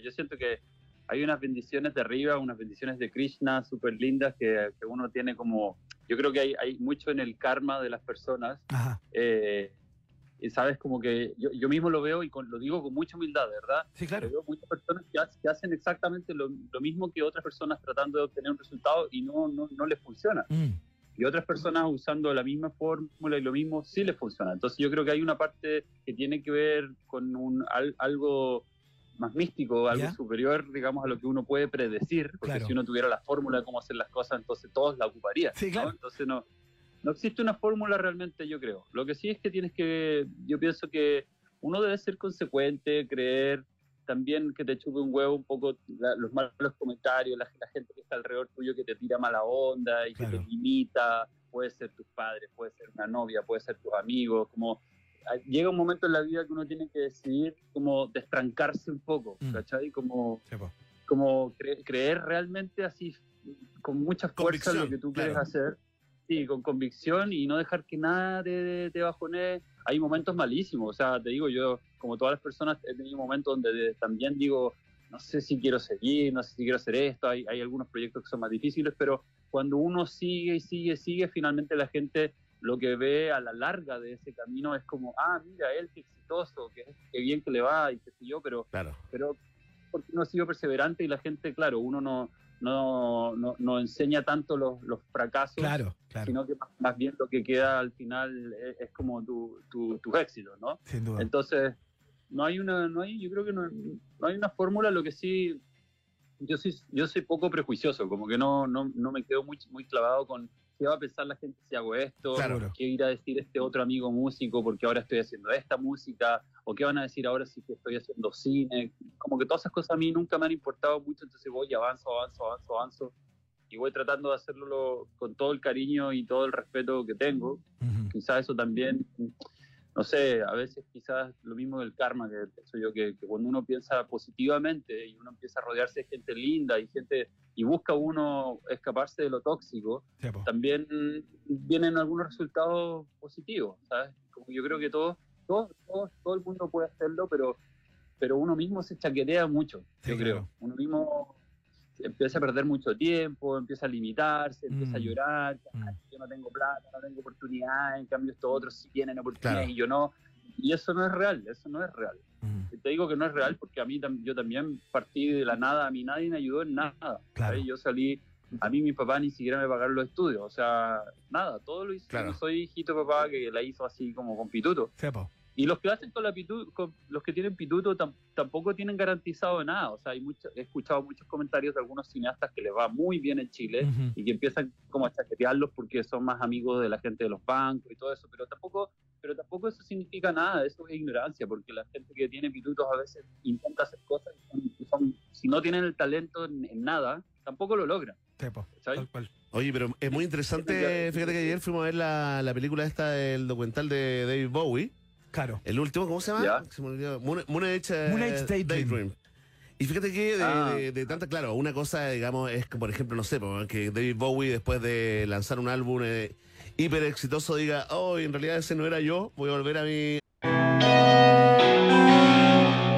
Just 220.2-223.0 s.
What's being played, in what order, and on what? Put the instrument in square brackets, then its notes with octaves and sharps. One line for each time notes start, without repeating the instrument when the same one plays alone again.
[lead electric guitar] C3 A3 [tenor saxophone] E3
[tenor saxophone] B3 [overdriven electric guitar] D#5
[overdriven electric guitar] F#3 [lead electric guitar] E4 G#4
[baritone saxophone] C4 [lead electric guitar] G5 B5
[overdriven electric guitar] B2 C#5 [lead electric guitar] F#3 [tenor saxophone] C#4